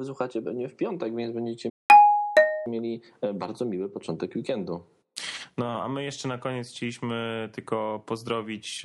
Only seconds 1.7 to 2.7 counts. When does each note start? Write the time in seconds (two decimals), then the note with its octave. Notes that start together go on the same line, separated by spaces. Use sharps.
1.90 G#5
2.37 D#5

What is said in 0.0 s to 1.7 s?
wysłuchacie pewnie w piątek, więc będziecie